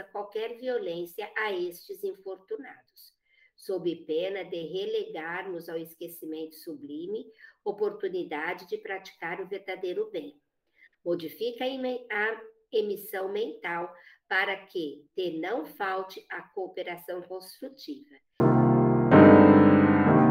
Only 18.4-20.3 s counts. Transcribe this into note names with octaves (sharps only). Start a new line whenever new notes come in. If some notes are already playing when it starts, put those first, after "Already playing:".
Already playing: C2 C3 D#3 A#3 F4
G2 D3 G#3 C4 D#4
C3 D#3 A#3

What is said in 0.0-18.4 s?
qualquer violência a estes infortunados, sob pena de relegarmos ao esquecimento sublime oportunidade de praticar o verdadeiro bem. Modifica a emissão mental para que te não falte a cooperação construtiva